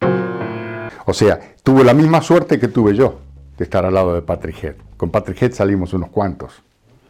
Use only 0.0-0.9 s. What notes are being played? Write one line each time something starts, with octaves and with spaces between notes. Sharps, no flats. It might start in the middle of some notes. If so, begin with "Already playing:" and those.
A#2 C#3 F#3 C4 F#4 C5
A2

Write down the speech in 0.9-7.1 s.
O sea, tuvo la misma suerte que tuve yo de estar al lado de Patrick Head. Con Patrick Head salimos unos cuantos.